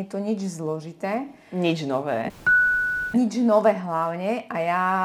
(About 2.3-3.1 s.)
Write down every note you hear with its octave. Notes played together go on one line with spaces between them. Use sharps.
F#6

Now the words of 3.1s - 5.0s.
Nič nové hlavne. A ja